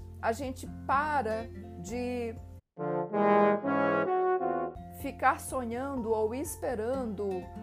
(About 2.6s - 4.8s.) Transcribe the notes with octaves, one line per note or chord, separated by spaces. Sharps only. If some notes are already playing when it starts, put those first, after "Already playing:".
D3 F3
A#2 E3 G3 G#3
G#2 E3 C#4
F#4
E2 C4 F4 F#4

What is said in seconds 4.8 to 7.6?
ficar sonhando ou esperando